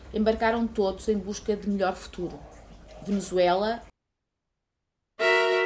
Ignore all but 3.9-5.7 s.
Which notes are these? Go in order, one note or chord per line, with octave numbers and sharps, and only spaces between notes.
F#4 A#4 E5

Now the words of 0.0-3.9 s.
embarcaram todos em busca de melhor futuro. Venezuela,